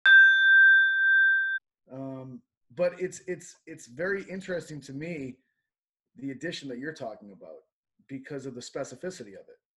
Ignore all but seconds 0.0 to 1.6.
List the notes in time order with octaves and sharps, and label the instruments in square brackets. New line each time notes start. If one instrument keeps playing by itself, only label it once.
[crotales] G6